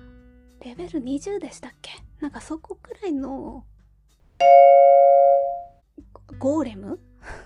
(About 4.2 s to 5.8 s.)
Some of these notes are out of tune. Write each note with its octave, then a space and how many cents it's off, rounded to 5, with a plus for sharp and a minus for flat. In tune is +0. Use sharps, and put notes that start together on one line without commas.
C#5 +0 F5 +0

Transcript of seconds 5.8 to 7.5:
ゴーレム